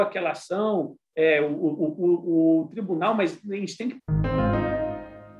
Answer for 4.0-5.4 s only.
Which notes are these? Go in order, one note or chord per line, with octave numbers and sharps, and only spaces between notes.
G#1 G#2 D#3
C4
G#1 G#2 G#3 F4
D#4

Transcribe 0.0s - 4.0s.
aquela ação, é, o, o, o, o, tribunal, mas a gente tem que